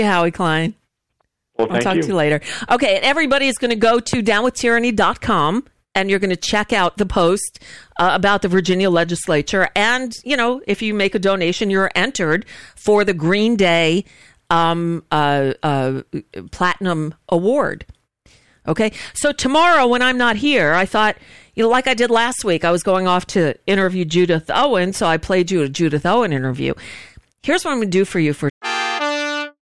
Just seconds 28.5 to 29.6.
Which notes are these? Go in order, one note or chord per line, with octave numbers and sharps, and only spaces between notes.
A#3 F4 G4 G#4 G5 A5
D4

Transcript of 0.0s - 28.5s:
Howie Klein. well, I'll talk you. to you later. Okay, and everybody is going to go to downwithtyranny.com and you're going to check out the post uh, about the Virginia legislature. And, you know, if you make a donation, you're entered for the Green Day um, uh, uh, Platinum Award. Okay. So tomorrow, when I'm not here, I thought, you know, like I did last week, I was going off to interview Judith Owen. So I played you a Judith Owen interview. Here's what I'm going to do for you for